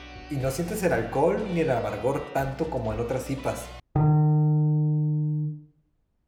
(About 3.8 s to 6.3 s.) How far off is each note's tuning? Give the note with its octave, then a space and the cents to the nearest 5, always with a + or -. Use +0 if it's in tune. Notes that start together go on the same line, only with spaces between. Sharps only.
D#3 -45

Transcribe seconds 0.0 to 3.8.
y no sientes el alcohol ni el amargor tanto como en otras IPAs.